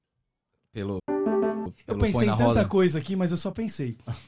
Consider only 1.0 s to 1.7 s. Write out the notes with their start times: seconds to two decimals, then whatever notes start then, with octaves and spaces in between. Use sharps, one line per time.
1.08 D4 G4
1.26 A3
1.31 G4
1.42 A3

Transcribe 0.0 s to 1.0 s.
Pelo.